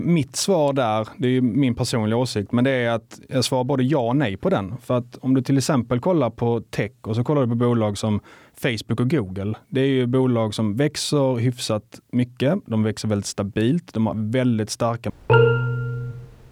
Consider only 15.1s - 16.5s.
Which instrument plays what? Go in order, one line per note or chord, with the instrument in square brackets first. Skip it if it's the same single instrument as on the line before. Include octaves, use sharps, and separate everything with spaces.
[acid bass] B2 [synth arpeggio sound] A4 A#4 F6